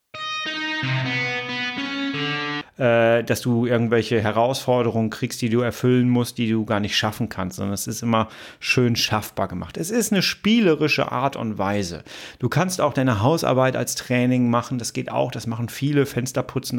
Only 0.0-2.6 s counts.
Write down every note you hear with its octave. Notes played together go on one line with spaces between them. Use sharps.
D#5
D#4
C3
B3
B3
C#4
D3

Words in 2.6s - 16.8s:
äh, dass du irgendwelche Herausforderungen kriegst, die du erfüllen musst, die du gar nicht schaffen kannst, sondern es ist immer schön schaffbar gemacht. Es ist eine spielerische Art und Weise. Du kannst auch deine Hausarbeit als Training machen, das geht auch, das machen viele, Fensterputzen